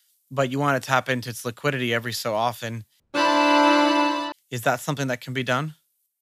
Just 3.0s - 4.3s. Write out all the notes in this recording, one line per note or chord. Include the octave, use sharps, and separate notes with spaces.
D4 E4 C5 A5 B5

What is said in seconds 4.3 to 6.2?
Is that something that can be done?